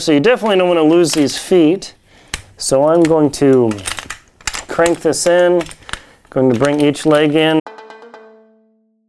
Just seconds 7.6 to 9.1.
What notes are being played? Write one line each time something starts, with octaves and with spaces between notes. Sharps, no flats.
A3
A3
A3
A#3
A3